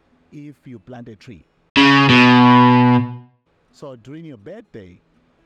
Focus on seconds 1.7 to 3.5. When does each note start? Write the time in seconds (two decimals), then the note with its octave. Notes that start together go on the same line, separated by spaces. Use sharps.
1.77 C#3
2.09 B2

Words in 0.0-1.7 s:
if you plant a tree.